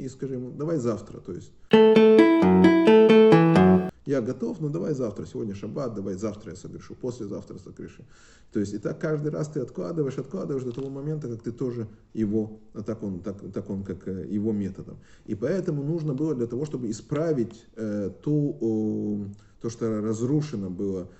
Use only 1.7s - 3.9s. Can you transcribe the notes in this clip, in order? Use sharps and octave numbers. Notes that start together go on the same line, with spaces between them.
A3
A3
E4
F#2
E4
A3
A3
E3
F#2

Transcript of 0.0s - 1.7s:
и скажи ему, давай завтра, то есть